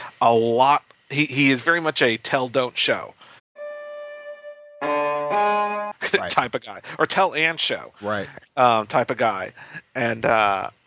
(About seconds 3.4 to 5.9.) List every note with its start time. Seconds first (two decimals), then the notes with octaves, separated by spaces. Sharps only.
3.57 D5
4.81 D3
5.30 G#3